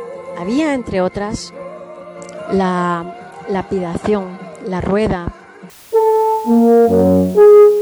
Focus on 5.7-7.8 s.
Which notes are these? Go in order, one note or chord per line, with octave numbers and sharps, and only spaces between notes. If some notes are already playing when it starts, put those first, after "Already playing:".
A4
A#3
F#2
G#4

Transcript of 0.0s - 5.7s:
Había, entre otras, la lapidación, la rueda,